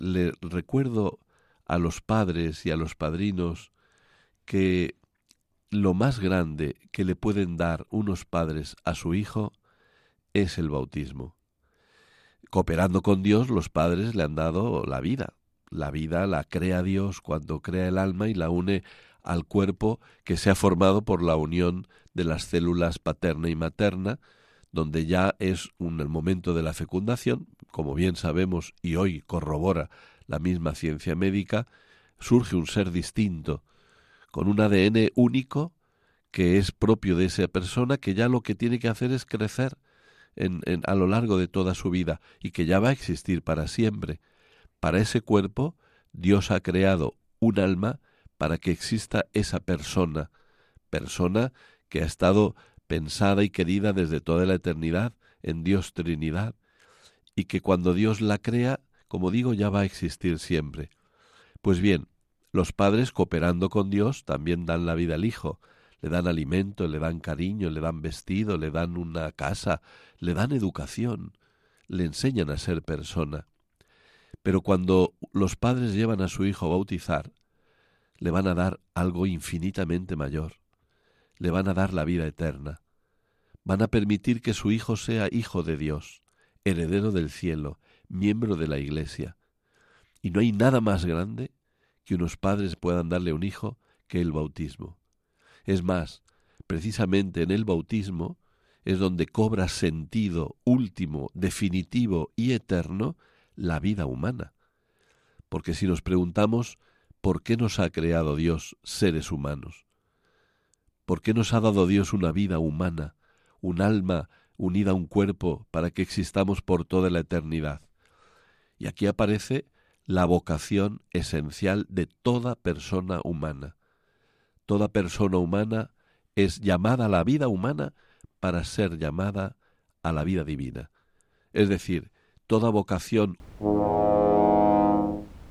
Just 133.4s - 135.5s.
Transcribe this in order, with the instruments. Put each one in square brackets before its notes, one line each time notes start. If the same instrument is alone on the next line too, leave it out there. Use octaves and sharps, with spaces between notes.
[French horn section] E2 G#2